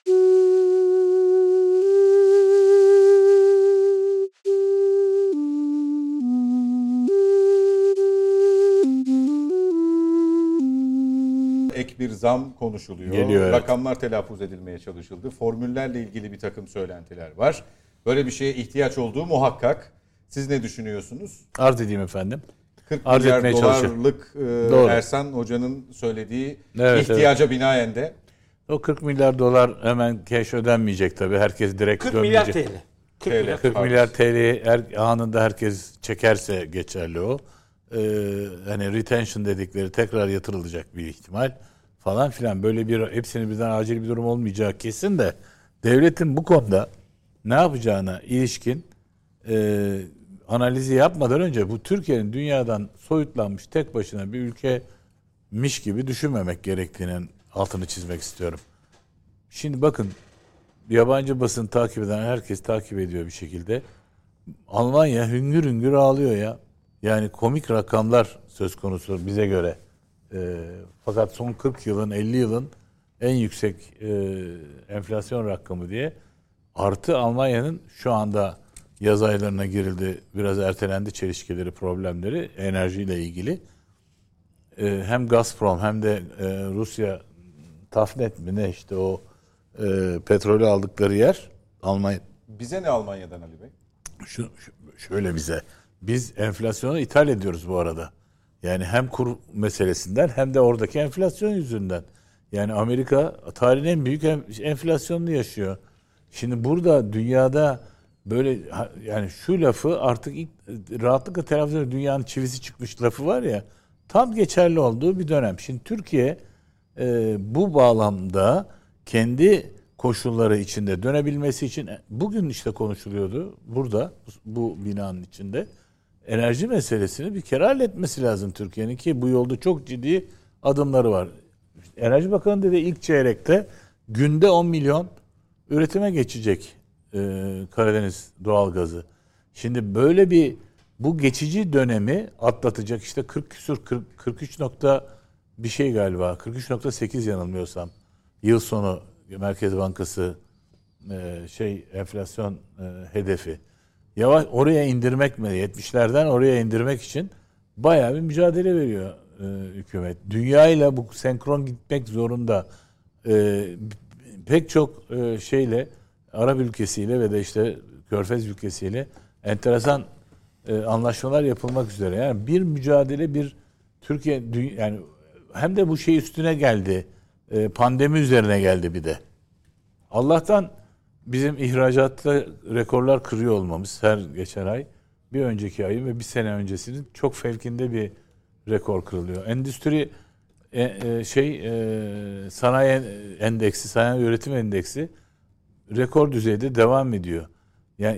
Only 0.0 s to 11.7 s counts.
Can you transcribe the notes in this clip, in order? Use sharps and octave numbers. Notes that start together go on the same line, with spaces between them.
F#4
G4
G4
D4
B3
G4
G4
C4
C4
D4
F#4
E4
C4